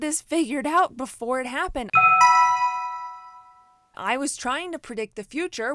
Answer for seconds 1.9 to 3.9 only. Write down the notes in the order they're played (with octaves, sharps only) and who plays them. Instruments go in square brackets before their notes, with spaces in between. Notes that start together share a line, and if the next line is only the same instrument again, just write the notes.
[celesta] F#5 E6 D#7
[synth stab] B5